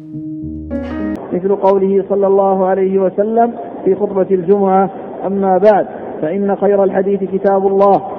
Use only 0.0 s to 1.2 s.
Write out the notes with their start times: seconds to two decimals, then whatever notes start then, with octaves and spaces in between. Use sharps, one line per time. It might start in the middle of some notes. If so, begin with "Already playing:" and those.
Already playing: D#3 D#4
0.13 D#3
0.42 D#2
0.70 B3 C#4
0.90 D#4
0.99 G#3